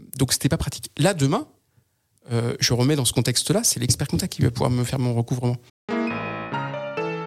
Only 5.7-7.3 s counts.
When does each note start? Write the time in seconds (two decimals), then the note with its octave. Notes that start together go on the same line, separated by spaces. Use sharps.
5.89 G#3 A#3 E4
6.07 A1 D#7
6.52 C#3 G#3 A#5 F6
6.74 D5
6.97 E3 A4 E7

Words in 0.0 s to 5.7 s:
donc c'était pas pratique. Là demain, euh, je remets dans ce contexte-là, c'est l'expert comptable qui va pouvoir me faire mon recouvrement.